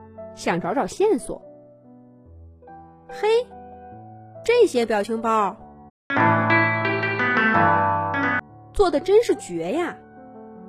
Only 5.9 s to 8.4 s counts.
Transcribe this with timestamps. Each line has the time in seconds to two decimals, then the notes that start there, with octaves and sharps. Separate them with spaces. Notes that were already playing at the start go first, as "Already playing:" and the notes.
6.10 C#4
6.17 A2 E3 D4
6.50 E4
6.85 G4
7.03 G4
7.19 B3
7.37 A3
7.54 G2 E3
8.14 C#4
8.23 B3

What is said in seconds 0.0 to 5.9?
想找找线索。嘿，这些表情包。